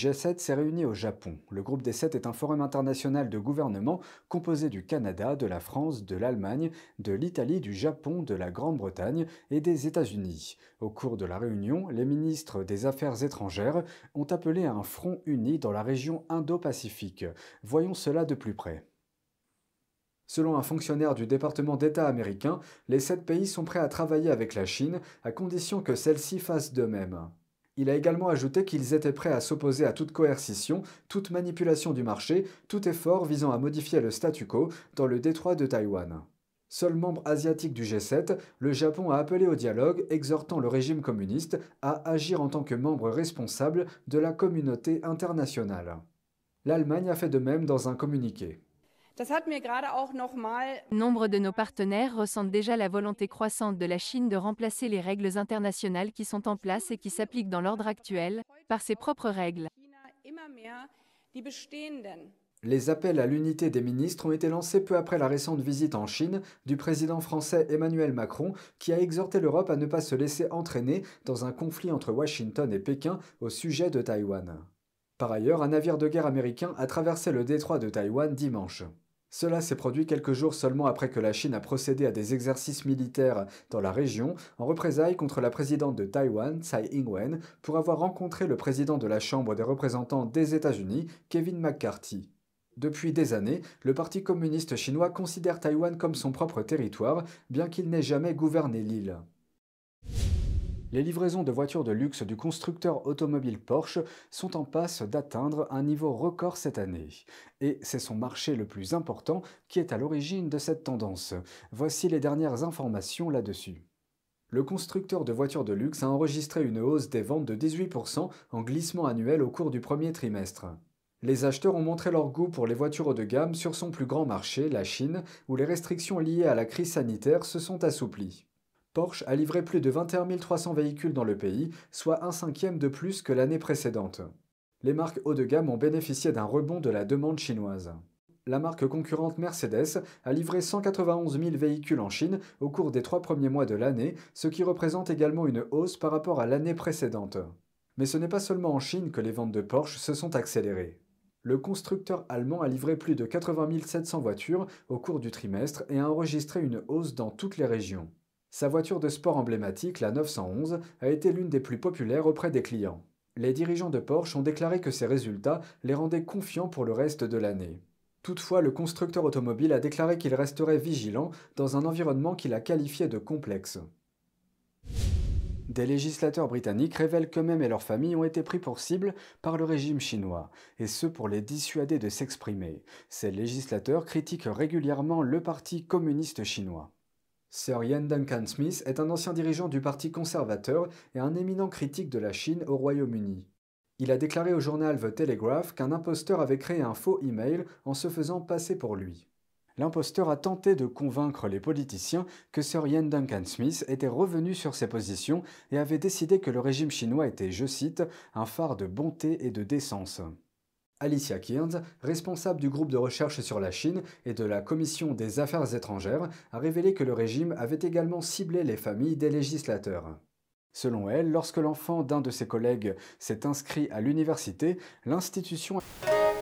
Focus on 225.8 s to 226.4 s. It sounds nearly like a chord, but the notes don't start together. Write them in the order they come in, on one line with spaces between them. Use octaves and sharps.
F#3 D#4 G#4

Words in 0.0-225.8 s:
G7 s'est réuni au Japon. Le groupe des sept est un forum international de gouvernement composé du Canada, de la France, de l'Allemagne, de l'Italie, du Japon, de la Grande-Bretagne et des États-Unis. Au cours de la réunion, les ministres des Affaires étrangères ont appelé à un front uni dans la région Indo-Pacifique. Voyons cela de plus près. Selon un fonctionnaire du département d'État américain, les sept pays sont prêts à travailler avec la Chine à condition que celle-ci fasse de même. Il a également ajouté qu'ils étaient prêts à s'opposer à toute coercition, toute manipulation du marché, tout effort visant à modifier le statu quo dans le détroit de Taïwan. Seul membre asiatique du G7, le Japon a appelé au dialogue, exhortant le régime communiste à agir en tant que membre responsable de la communauté internationale. L'Allemagne a fait de même dans un communiqué. Nombre de nos partenaires ressentent déjà la volonté croissante de la Chine de remplacer les règles internationales qui sont en place et qui s'appliquent dans l'ordre actuel, par ses propres règles. Les appels à l'unité des ministres ont été lancés peu après la récente visite en Chine du président français Emmanuel Macron, qui a exhorté l'Europe à ne pas se laisser entraîner dans un conflit entre Washington et Pékin au sujet de Taïwan. Par ailleurs, un navire de guerre américain a traversé le détroit de Taïwan dimanche. Cela s'est produit quelques jours seulement après que la Chine a procédé à des exercices militaires dans la région en représailles contre la présidente de Taïwan, Tsai Ing-wen, pour avoir rencontré le président de la Chambre des représentants des États-Unis, Kevin McCarthy. Depuis des années, le Parti communiste chinois considère Taïwan comme son propre territoire, bien qu'il n'ait jamais gouverné l'île. Les livraisons de voitures de luxe du constructeur automobile Porsche sont en passe d'atteindre un niveau record cette année. Et c'est son marché le plus important qui est à l'origine de cette tendance. Voici les dernières informations là-dessus. Le constructeur de voitures de luxe a enregistré une hausse des ventes de 18% en glissement annuel au cours du premier trimestre. Les acheteurs ont montré leur goût pour les voitures haut de gamme sur son plus grand marché, la Chine, où les restrictions liées à la crise sanitaire se sont assouplies. Porsche a livré plus de 21 300 véhicules dans le pays, soit un cinquième de plus que l'année précédente. Les marques haut de gamme ont bénéficié d'un rebond de la demande chinoise. La marque concurrente Mercedes a livré 191 000 véhicules en Chine au cours des trois premiers mois de l'année, ce qui représente également une hausse par rapport à l'année précédente. Mais ce n'est pas seulement en Chine que les ventes de Porsche se sont accélérées. Le constructeur allemand a livré plus de 80 700 voitures au cours du trimestre et a enregistré une hausse dans toutes les régions. Sa voiture de sport emblématique, la 911, a été l'une des plus populaires auprès des clients. Les dirigeants de Porsche ont déclaré que ces résultats les rendaient confiants pour le reste de l'année. Toutefois, le constructeur automobile a déclaré qu'il resterait vigilant dans un environnement qu'il a qualifié de complexe. Des législateurs britanniques révèlent qu'eux-mêmes et leurs familles ont été pris pour cible par le régime chinois, et ce pour les dissuader de s'exprimer. Ces législateurs critiquent régulièrement le Parti communiste chinois. Sir Ian Duncan Smith est un ancien dirigeant du Parti conservateur et un éminent critique de la Chine au Royaume-Uni. Il a déclaré au journal The Telegraph qu'un imposteur avait créé un faux email en se faisant passer pour lui. L'imposteur a tenté de convaincre les politiciens que Sir Ian Duncan Smith était revenu sur ses positions et avait décidé que le régime chinois était, je cite, un phare de bonté et de décence. Alicia Kearns, responsable du groupe de recherche sur la Chine et de la Commission des Affaires étrangères, a révélé que le régime avait également ciblé les familles des législateurs. Selon elle, lorsque l'enfant d'un de ses collègues s'est inscrit à l'université, l'institution